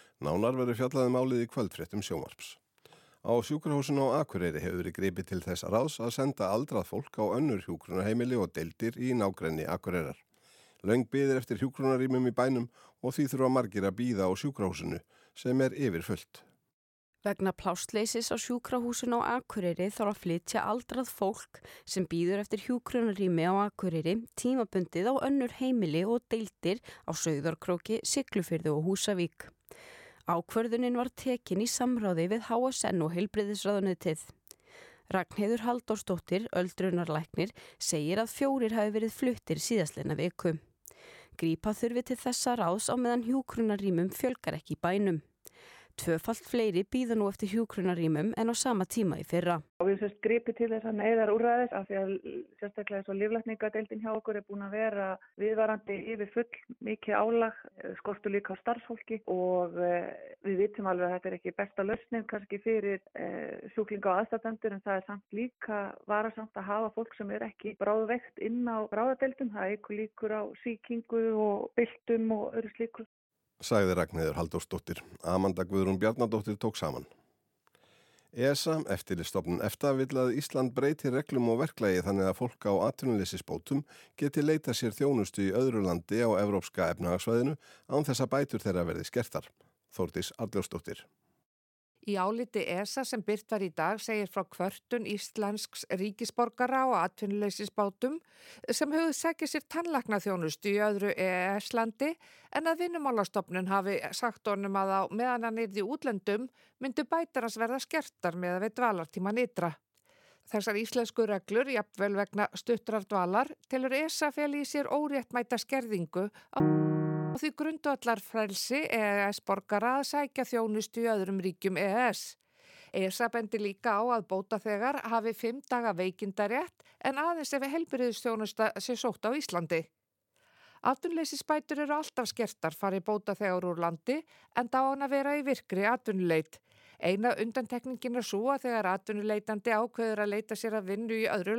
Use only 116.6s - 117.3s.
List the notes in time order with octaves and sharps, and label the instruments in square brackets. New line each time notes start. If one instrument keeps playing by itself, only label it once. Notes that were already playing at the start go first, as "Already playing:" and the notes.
Already playing: [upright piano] D#3 F#3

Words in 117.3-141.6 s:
því grundvallar frelsi EES-borgara að sækja þjónustu í öðrum ríkjum EES. ESA bendi líka á að bóta þegar hafi fimm daga veikindarétt en aðeins ef helbriðistjónusta sé sótt á Íslandi. Atvinnleysisbætur eru alltaf skertar fari bóta þegar úr landi en þá hann að vera í virkri atvinnuleit. Eina undantekningin er svo að þegar atvinnuleitandi ákveður að leita sér að vinnu í öðru